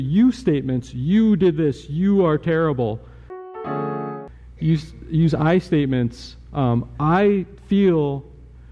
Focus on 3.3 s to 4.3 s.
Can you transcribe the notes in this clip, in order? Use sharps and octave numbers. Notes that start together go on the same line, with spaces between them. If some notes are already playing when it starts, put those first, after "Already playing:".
Already playing: F#4
A4
D3 F3 A3 C#4 G#4